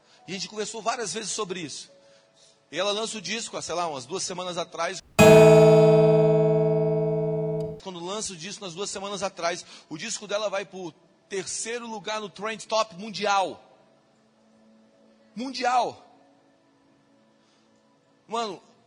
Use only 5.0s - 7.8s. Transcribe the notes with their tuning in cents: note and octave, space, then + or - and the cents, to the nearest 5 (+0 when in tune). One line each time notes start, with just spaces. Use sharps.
D#3 +35 A3 -15 G#5 +0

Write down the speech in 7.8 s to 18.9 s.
Quando lança o disco, nas duas semanas atrás, o disco dela vai para o terceiro lugar no Trend Top mundial. Mundial. Mano,